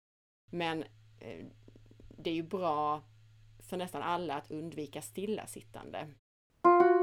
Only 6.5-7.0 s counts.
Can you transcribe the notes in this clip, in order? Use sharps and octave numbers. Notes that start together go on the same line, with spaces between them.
F4
F#4